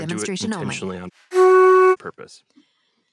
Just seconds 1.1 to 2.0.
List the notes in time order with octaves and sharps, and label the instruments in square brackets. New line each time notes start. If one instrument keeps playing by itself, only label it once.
[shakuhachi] F#4